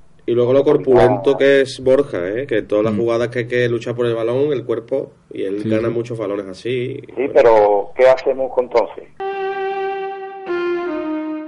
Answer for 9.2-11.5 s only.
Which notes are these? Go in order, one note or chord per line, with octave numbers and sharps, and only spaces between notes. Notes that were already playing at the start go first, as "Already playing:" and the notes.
Already playing: G4
F4
D#4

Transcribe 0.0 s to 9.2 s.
Y luego lo corpulento que es Borja, ¿eh? que en todas las jugadas que hay que luchar por el balón, el cuerpo, y él Sí, gana muchos balones así. Sí, pero ¿qué hacemos entonces?